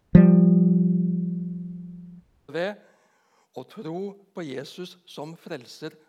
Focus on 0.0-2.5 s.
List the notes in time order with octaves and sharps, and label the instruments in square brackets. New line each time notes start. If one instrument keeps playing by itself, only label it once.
[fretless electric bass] F3 G3